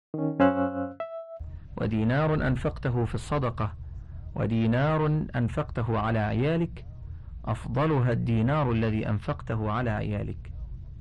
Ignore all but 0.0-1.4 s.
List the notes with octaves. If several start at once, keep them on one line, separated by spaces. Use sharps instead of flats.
D#3 C#4
F#2 C#4 C5 F5 E6 F#6
E5